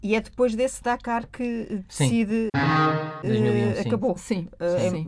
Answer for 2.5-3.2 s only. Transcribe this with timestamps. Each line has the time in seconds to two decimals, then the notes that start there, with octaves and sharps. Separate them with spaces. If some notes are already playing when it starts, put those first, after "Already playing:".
2.55 C#3
2.63 D#3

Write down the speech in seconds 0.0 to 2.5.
E é depois desse Dakar que decide.